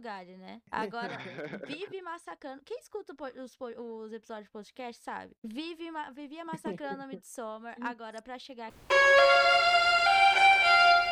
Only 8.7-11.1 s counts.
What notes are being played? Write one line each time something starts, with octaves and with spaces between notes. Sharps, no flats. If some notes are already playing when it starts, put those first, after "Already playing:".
C#5
F5
G5
G5
F5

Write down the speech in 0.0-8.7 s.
Gali, né? Agora, vive massacrando. Quem escuta os, os episódios de podcast sabe? Vive, ma- vivia massacrando a Midsommar. Agora, pra chegar